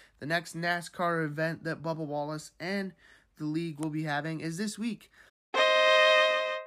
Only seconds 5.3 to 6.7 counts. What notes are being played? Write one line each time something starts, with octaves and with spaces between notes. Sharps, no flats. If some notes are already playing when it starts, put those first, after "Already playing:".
C5 D#5